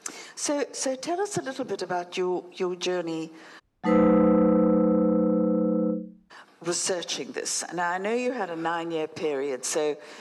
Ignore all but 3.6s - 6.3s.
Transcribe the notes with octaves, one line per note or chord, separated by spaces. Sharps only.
F#3 A3 D#4 B4 C5 E6